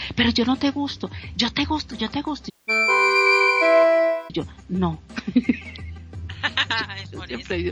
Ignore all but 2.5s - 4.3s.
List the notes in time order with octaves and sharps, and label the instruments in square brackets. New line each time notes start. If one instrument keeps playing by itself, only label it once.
[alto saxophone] A3 [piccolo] D7
[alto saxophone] G4 [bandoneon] B4 C6
[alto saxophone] E4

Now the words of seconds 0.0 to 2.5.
Pero yo no te gusto. Yo te gusto, yo te gusto.